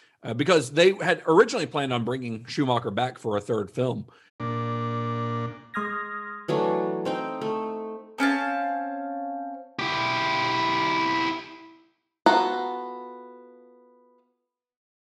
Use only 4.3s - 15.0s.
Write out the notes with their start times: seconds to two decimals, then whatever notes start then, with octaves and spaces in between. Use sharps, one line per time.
4.40 A#2 D4
5.74 G#3 C6 D#6 F6 G#6 A#6
6.48 E3 F#3 A3 D4
7.05 C4 D#4 G5
7.41 A3
8.18 C4 C#4 F5 A5
9.79 E4 G4
12.26 B3 F4 F#4 A4 A#5